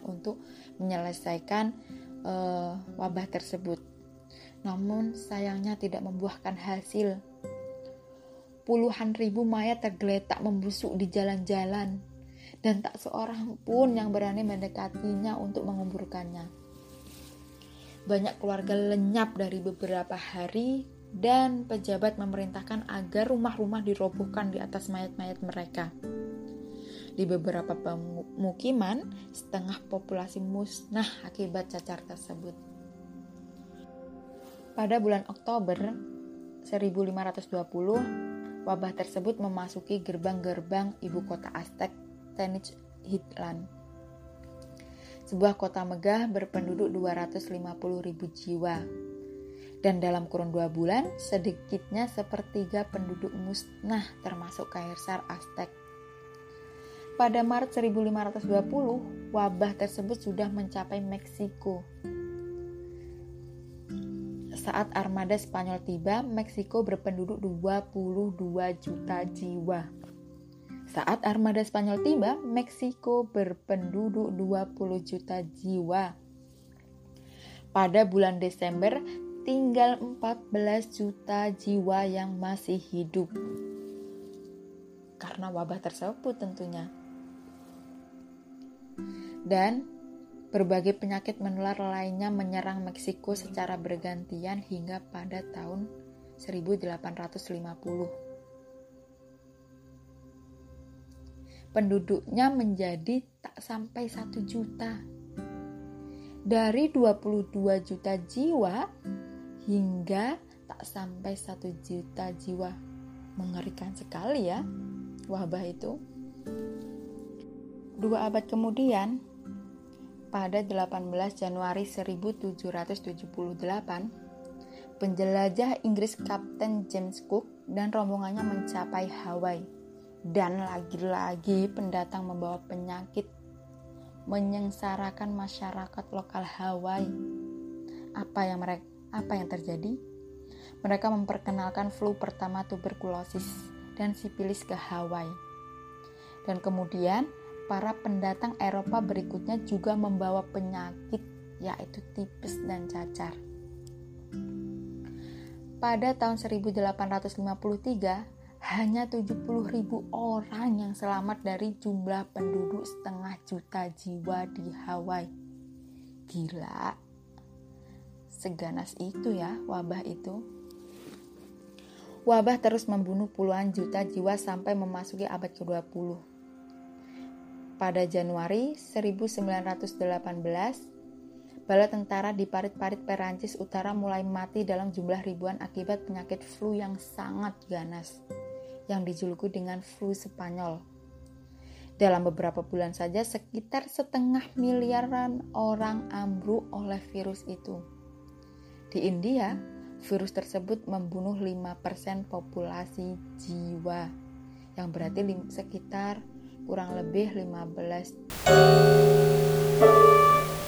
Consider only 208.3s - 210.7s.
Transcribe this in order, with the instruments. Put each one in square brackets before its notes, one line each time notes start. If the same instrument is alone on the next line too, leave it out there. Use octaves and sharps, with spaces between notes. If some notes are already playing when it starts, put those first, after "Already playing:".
[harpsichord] D#2 F#5 [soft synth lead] G#4 [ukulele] C#5 D#5
[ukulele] C#4 A4 E5 [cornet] D5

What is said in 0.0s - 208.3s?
untuk menyelesaikan uh, wabah tersebut. Namun sayangnya tidak membuahkan hasil. Puluhan ribu mayat tergeletak membusuk di jalan-jalan, dan tak seorang pun yang berani mendekatinya untuk menguburkannya. Banyak keluarga lenyap dari beberapa hari dan pejabat memerintahkan agar rumah-rumah dirobohkan di atas mayat-mayat mereka. Di beberapa pemukiman, setengah populasi musnah akibat cacar tersebut. Pada bulan Oktober 1520, wabah tersebut memasuki gerbang-gerbang ibu kota Aztec, Tenochtitlan sebuah kota megah berpenduduk 250 ribu jiwa. Dan dalam kurun dua bulan, sedikitnya sepertiga penduduk musnah termasuk Kaisar Aztec. Pada Maret 1520, wabah tersebut sudah mencapai Meksiko. Saat armada Spanyol tiba, Meksiko berpenduduk 22 juta jiwa. Saat armada Spanyol tiba, Meksiko berpenduduk 20 juta jiwa. Pada bulan Desember, tinggal 14 juta jiwa yang masih hidup. Karena wabah tersebut tentunya. Dan berbagai penyakit menular lainnya menyerang Meksiko secara bergantian hingga pada tahun 1850. Penduduknya menjadi tak sampai satu juta. Dari 22 juta jiwa hingga tak sampai satu juta jiwa. Mengerikan sekali ya wabah itu. Dua abad kemudian, pada 18 Januari 1778, penjelajah Inggris Kapten James Cook dan rombongannya mencapai Hawaii dan lagi-lagi pendatang membawa penyakit menyengsarakan masyarakat lokal Hawaii. Apa yang mereka apa yang terjadi? Mereka memperkenalkan flu pertama tuberkulosis dan sipilis ke Hawaii. Dan kemudian para pendatang Eropa berikutnya juga membawa penyakit yaitu tipes dan cacar. Pada tahun 1853, hanya 70 ribu orang yang selamat dari jumlah penduduk setengah juta jiwa di Hawaii. Gila. Seganas itu ya wabah itu. Wabah terus membunuh puluhan juta jiwa sampai memasuki abad ke-20. Pada Januari 1918, bala tentara di parit-parit Perancis Utara mulai mati dalam jumlah ribuan akibat penyakit flu yang sangat ganas yang dijuluki dengan flu Spanyol. Dalam beberapa bulan saja sekitar setengah miliaran orang ambruk oleh virus itu. Di India, virus tersebut membunuh 5% populasi jiwa, yang berarti sekitar kurang lebih 15